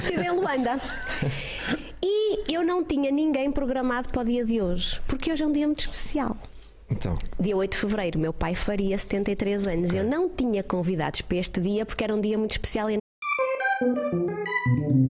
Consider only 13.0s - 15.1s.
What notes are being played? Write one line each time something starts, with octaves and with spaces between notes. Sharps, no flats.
D6
C5
G5
B3
D5
F3
G#4
B5
B2
D3
C3